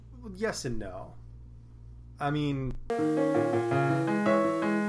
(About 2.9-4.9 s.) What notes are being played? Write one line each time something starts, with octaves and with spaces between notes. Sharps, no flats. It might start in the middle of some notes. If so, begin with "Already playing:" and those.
Already playing: A#3
D#3
C#4
A#2
A#2
C#3
E3
G#3
E3 C#5 E5
E3
G#3